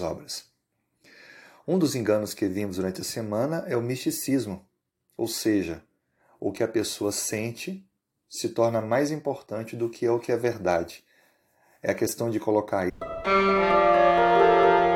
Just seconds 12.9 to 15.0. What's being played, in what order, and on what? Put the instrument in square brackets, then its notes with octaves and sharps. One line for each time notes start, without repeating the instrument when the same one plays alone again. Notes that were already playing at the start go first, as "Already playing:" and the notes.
[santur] E5
[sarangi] G3
[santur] E5
[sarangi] F3
[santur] D5
C#5
A#4
G4 A4
A#4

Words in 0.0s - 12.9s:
obras. Um dos enganos que vimos durante a semana é o misticismo, ou seja, o que a pessoa sente se torna mais importante do que o que é verdade. É a questão de colocar